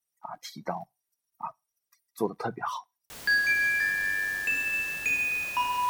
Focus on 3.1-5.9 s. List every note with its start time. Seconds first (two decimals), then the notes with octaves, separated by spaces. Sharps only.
3.27 G#6
3.47 D7
3.80 A6
4.47 E7
5.06 D#7
5.57 B5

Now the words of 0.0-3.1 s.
啊提高啊，做的特别好